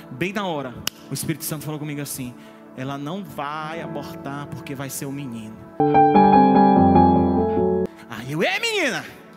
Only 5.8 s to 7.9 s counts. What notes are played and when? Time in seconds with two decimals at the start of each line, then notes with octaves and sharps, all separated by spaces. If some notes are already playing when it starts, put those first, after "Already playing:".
Already playing: D3 G5
5.94 D3 G5
6.14 G3 G#5
6.24 G5
6.32 C4 G#5
6.55 G3 G#5
6.76 F2
6.95 F2 G#5
7.15 F2
7.37 A3
7.57 F#3